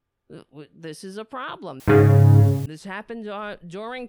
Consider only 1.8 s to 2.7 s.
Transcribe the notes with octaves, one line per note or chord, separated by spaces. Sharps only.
G#2 C#3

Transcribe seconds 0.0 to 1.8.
This is a problem.